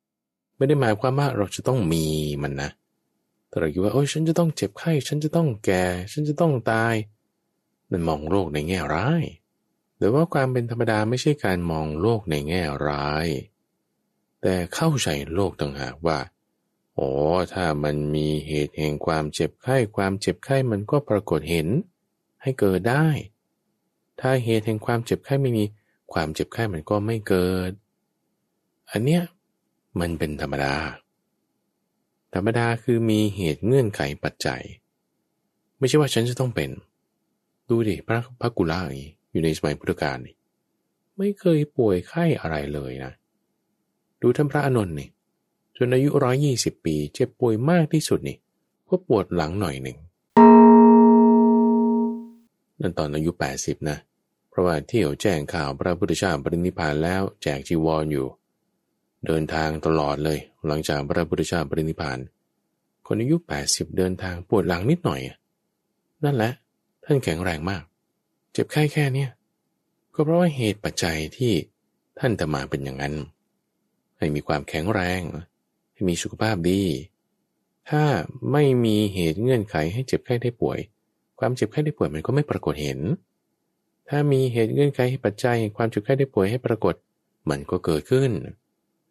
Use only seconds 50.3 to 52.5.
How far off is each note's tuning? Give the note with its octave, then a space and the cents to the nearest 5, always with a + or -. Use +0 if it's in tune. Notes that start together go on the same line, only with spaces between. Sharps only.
A#3 +0 G#4 +10 A#5 -5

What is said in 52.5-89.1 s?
นั่นตอนอายุแปดสิบนะเพราะว่าเที่ยวแจ้งข่าวพระพุทธเจ้าปรินิพานแล้วแจกจีวรออยู่เดินทางตลอดเลย หลังจากพระพุทธเจ้าปรินิพานคนอายุแปดสิบเดินทางปวดหลังนิดหน่อยนั่นแหละท่านแข็งแรงมากเจ็บไข้แค่เนี้ยก็เพราะว่าเหตุปัจจัยที่ท่านทำมาเป็นอย่างนั้นให้มีความแข็งแรงให้มีสุขภาพดีถ้าไม่มีเหตุเงื่อนไขให้เจ็บไข้ได้ป่วยความเจ็บไข้ได้ป่วยมันก็ไม่ปรากฏเห็นถ้ามีเหตุเงื่อนไขให้ปัจจัยความเจ็บไข้ได้ป่วยให้ปรากฏมันก็เกิดขึ้น